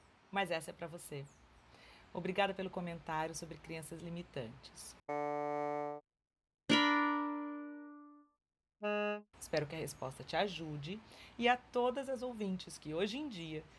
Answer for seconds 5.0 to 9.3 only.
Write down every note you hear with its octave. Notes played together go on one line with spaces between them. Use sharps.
D3
D4 A#4 B5
G#3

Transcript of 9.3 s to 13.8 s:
Espero que a resposta te ajude e a todas as ouvintes que hoje em dia,